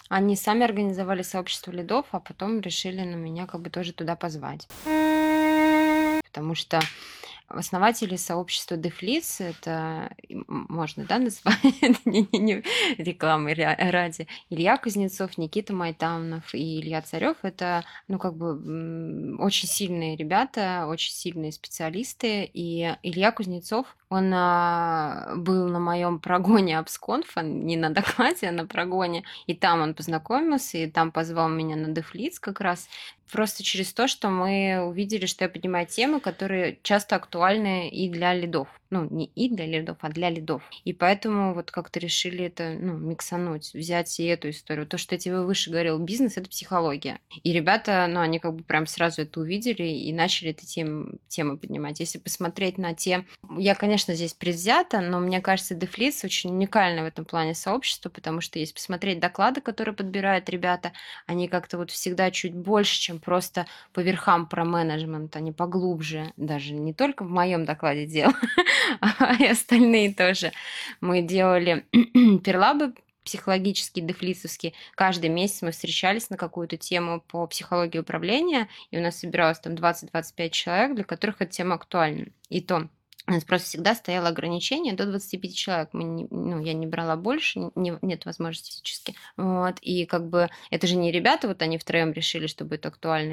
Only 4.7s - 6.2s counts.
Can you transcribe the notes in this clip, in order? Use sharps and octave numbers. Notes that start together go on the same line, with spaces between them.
D#4